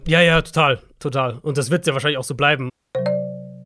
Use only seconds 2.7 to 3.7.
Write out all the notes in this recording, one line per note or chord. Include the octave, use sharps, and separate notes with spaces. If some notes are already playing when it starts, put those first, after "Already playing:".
C3 F#3 C5
D5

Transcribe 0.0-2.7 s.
Ja, ja, total, total. Und das wird ja wahrscheinlich auch so bleiben.